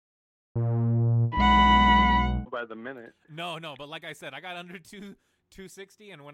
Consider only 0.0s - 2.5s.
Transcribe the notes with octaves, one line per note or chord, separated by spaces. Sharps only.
A#2
B1 G#3 F#5 B5